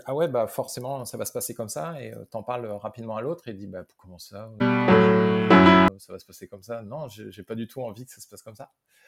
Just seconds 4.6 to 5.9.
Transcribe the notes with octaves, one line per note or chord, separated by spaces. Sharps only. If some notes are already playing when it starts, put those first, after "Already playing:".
Already playing: B2 G3
A2 F#3
F#2 F#3 E4
E4